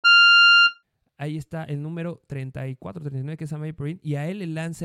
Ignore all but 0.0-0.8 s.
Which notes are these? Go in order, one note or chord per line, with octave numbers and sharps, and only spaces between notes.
F6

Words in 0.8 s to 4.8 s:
Ahí está el número 34, 39 que es Samaje Perrin y a él le lanza